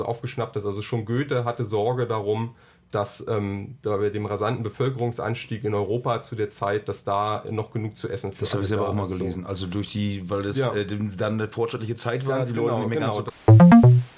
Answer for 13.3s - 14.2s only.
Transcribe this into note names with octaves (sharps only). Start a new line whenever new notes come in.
A2
F3
A#3
B2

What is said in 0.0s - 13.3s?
aufgeschnappt, dass also schon Goethe hatte Sorge darum, dass ähm, da bei dem rasanten Bevölkerungsanstieg in Europa zu der Zeit, dass da noch genug zu essen für Das habe ich selber auch mal gelesen. So. Also durch die, weil das ja. äh, dann eine fortschrittliche Zeit war, ganz die Leute genau, nicht mehr genau, ganz so